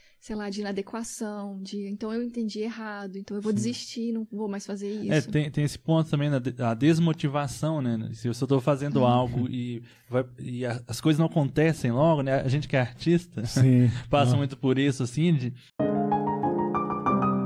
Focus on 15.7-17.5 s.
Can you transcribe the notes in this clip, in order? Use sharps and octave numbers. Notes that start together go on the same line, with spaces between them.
D3 G#3 D#5
F5
G#5
A#5
D3 F3 G#3 G#5
A#5
D6
D6
C3 G3 D6
D#6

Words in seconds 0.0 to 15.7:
sei lá, de inadequação, de então eu entendi errado, então eu vou Sim. desistir, não vou mais fazer é, isso. É, tem, tem esse ponto também, né, a desmotivação, né? Se eu estou fazendo uhum. algo e, vai, e as coisas não acontecem logo, né? A gente que é artista passa uhum. muito por isso, assim, de,